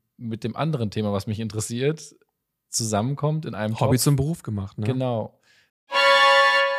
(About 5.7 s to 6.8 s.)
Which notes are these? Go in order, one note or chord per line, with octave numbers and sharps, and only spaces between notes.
C#5 G#5 B5 C#6 F6 A6